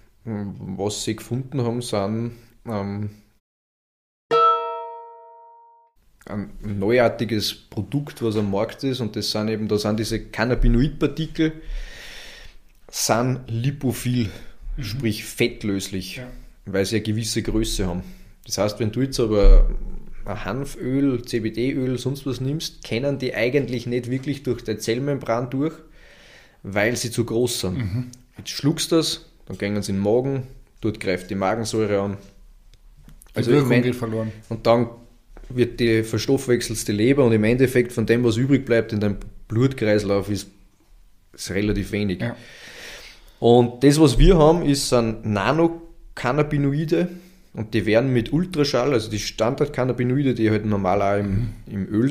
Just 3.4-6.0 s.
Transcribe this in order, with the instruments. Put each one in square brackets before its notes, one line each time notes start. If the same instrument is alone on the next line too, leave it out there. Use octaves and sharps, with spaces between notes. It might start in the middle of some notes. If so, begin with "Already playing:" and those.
[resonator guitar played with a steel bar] A#4 E5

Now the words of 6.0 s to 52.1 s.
ein neuartiges Produkt, was am Markt ist und das sind eben, da sind diese Cannabinoidpartikel, sind lipophil, sprich fettlöslich, Ja. Weil sie eine gewisse Größe haben. Das heißt, wenn du jetzt aber ein Hanföl, CBD-Öl, sonst was nimmst, kennen die eigentlich nicht wirklich durch die Zellmembran durch, weil sie zu groß sind. Jetzt schluckst du das, dann gehen sie in den Magen, dort greift die Magensäure an. Die Also ich Wirkung mein- geht verloren. und dann wird die verstoffwechselst die Leber und im Endeffekt von dem, was übrig bleibt in deinem Blutkreislauf, ist, ist relativ wenig. Ja. Und das, was wir haben, ist ein Nanocannabinoide und die werden mit Ultraschall, also die Standardcannabinoide, die halt normal auch im, im Öl